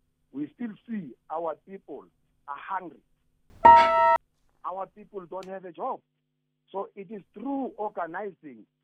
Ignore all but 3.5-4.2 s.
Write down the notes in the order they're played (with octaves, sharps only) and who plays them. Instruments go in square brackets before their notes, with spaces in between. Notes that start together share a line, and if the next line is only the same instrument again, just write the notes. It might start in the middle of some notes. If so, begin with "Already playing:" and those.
[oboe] E5 [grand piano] A#5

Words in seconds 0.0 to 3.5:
We still see our people are hungry.